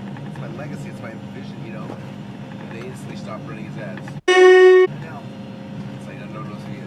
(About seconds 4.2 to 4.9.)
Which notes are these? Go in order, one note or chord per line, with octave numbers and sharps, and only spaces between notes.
F#4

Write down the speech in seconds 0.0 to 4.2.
it's my legacy, it's my vision, you know? And they instantly stopped running his ads.